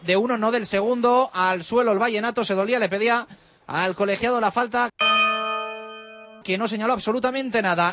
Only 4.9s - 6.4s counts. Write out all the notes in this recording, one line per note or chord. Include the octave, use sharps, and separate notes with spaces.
A3 D#5